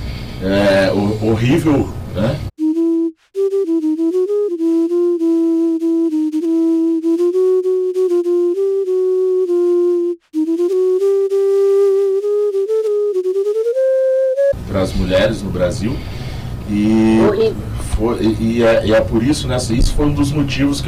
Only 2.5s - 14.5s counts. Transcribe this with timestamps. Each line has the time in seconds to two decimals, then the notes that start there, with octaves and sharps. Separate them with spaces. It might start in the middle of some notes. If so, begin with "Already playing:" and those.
2.59 D#4
2.74 E4
3.36 G4
3.51 G4
3.66 E4
3.81 D#4
3.97 E4
4.12 F#4
4.27 G#4
4.50 F4
4.58 E4
4.89 F4
5.19 E4
5.80 E4
6.11 D#4
6.32 D#4
6.42 F4
6.45 E4
7.02 E4
7.18 F4
7.33 F#4
7.64 F#4
7.94 F#4
8.09 F4
8.24 F4
8.55 G4
8.86 F#4
9.47 F4
10.35 D#4
10.46 E4
10.57 F4
10.69 G4
10.73 F#4
11.00 G4
11.30 G4
12.22 G#4
12.52 G4
12.67 A4
12.83 A4
12.87 G#4
13.14 F#4
13.24 F#4
13.34 G4
13.44 G#4
13.54 A4
13.64 A#4
13.74 C5
14.36 C#5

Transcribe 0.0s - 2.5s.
é, horrível né,